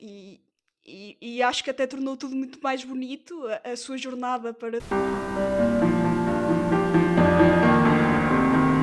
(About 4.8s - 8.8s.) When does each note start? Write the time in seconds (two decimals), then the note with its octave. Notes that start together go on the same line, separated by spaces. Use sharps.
4.91 C2 G4
5.14 C2
5.36 G3
5.59 A#2
5.82 F3
6.04 F3
6.27 G2
6.49 F3
6.72 F3 G4
6.94 F3
7.17 F2 D4
7.39 F3
7.63 D#3 A#3
7.85 D2
8.09 D2
8.31 C3
8.53 D#3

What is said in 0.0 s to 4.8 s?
E, e, e, acho que até tornou tudo muito mais bonito, a, a sua jornada para